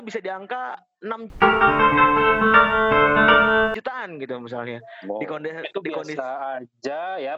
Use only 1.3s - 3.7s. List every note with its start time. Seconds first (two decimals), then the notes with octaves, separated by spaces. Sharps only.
1.42 A3 G4 A#4
1.61 G4 A#4
1.67 D3
1.79 A4 C5
1.92 D3
1.97 A4 C5
2.16 A3 A4 C5
2.41 A3
2.54 A#4 D5
2.66 A3
2.91 D3 A4 C5
3.16 A3
3.28 A#4 D5
3.42 A3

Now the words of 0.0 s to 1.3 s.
bisa di angka 6